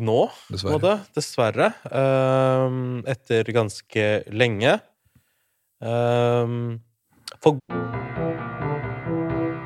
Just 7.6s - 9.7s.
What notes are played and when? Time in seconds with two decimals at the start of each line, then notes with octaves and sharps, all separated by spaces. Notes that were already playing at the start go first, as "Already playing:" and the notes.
7.70 F2 A#2
7.93 C2
8.16 C2 E3
8.38 A#2
8.60 C2 D3
8.83 C2
9.06 C2 E3
9.29 C2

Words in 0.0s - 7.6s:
nå. Dessverre. Dessverre. Uh, etter ganske lenge. Um, folk